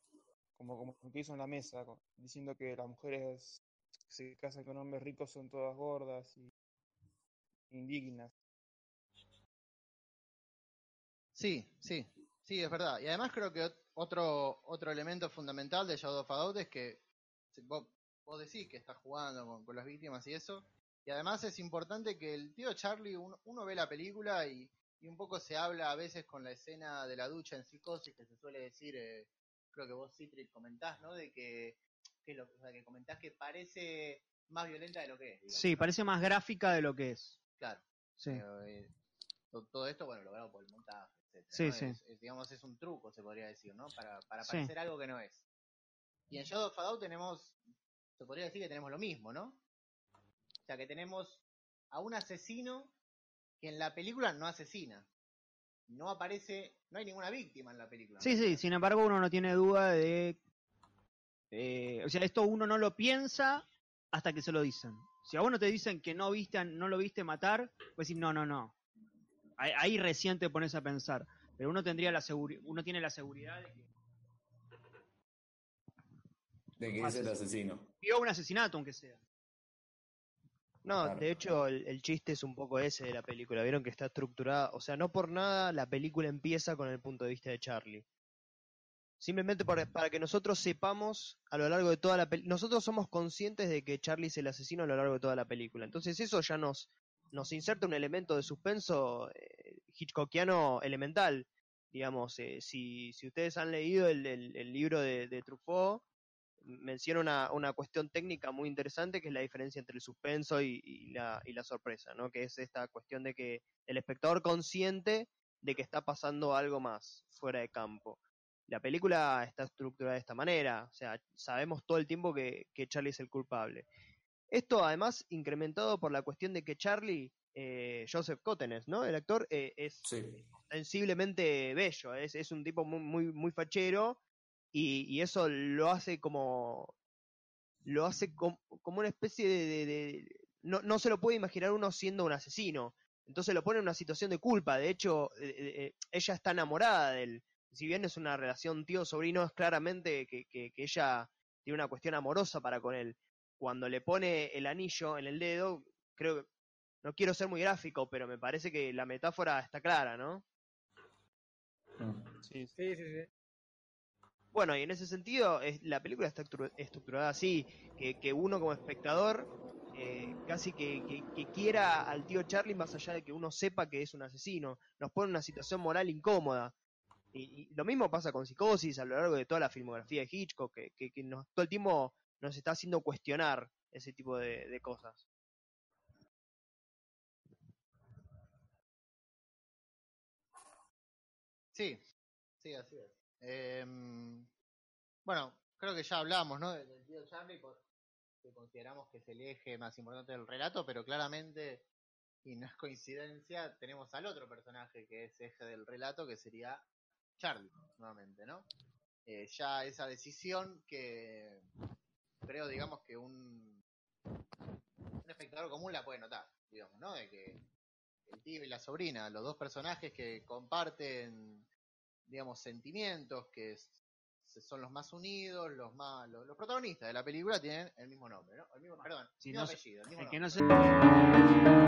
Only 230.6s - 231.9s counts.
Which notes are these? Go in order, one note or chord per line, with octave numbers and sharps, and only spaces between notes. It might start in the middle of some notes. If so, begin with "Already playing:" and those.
Already playing: G2 D3
E2 C#4
C#3 D4
D#2 D4
D#3 D#4